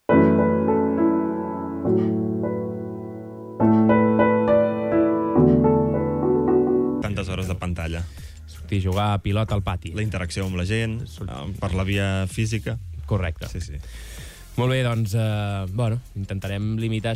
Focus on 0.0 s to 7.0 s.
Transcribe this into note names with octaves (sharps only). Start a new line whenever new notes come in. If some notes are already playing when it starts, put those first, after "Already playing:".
F#2 E3 A3 B4
B4
A4
E4
A2 F#3 A3 F#4
B4
A2 A3 A4
B4
B4
D5
E4
E2 D3 A3 F#4
A4
B4
F#4
A4
F#4
F#4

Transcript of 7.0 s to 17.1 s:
Tantes hores de pantalla. Sortir a jugar a pilota al pati. La interacció amb la gent, eh, per la via física. Correcte. Sí, sí. Molt bé, doncs, eh, bueno, intentarem limitar...